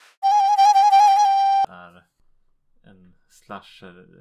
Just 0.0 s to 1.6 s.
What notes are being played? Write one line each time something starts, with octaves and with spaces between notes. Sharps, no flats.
G5
G#5
G5
G#5
G5
G#5
G5
G#5
G5
G#5
G5
G#5
G5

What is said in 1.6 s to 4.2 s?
är en slasher